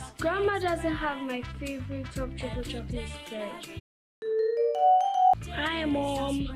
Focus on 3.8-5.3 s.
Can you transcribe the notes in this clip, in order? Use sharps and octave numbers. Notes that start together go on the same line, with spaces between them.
A4
A#4
D5
F#5
G5
F#5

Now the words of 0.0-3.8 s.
Grandma doesn't have my favorite top chocolate chocolate spread.